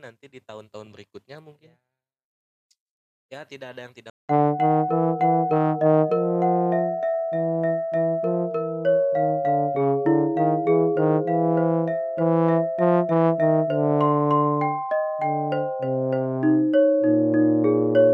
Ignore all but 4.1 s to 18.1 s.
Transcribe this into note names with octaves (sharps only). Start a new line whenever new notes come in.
D3 F#5
D#3 F#5
E3 A#4
E3 F#5
D#3 A#4
D#3 D#5
F3 A#4
F#5
E5
E5
E3 E5
E5
E3 E5
F3 A#4
E3 A#4
C#5
D#3 F5
D3 F5
C#3 G#4
D3 E4
D#3 F5
E3 G#4
D#3 C5
E3 F5
C5
E5
E3 C5
E5
F3 E5
E3 E5
D#3 E5
D3 C5
C6
C6
G5
D#5
D3 G5
C5
C3 C5
C5
D#4
C#5
A#2 D#4
D#4
G#4
C#5